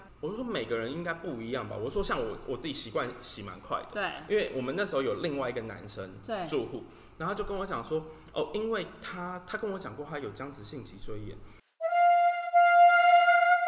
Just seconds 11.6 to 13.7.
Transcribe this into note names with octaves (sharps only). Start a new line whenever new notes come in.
E5
F5
F5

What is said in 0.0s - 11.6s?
我就说每个人应该不一样吧。我说像我我自己习惯洗蛮快的，对因为我们那时候有另外一个男生对住户，然后就跟我讲说，哦，因为他他跟我讲过他有这样子性脊椎炎，